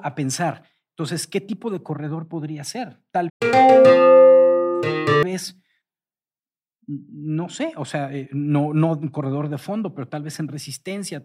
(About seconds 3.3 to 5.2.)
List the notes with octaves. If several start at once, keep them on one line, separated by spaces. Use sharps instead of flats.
A#3
C4
A#3
F3
D#3
D3